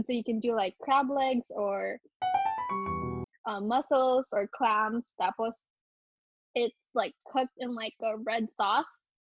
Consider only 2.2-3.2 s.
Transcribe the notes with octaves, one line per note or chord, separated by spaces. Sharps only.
F#5
G5
A5
B5
G3 C#6
E2 C#6
B2